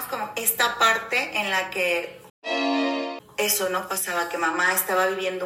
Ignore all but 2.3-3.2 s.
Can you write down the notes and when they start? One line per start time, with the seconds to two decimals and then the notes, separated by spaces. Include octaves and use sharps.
2.44 A#3 C#4 F4 E5
2.73 D#5